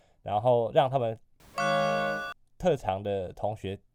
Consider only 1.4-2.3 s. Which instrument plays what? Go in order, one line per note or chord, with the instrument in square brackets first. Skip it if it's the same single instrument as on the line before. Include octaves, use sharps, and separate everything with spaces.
[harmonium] D#3 G#3 [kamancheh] C#5 [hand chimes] F5 C#6 [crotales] D6 F#6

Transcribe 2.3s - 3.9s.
特长的同学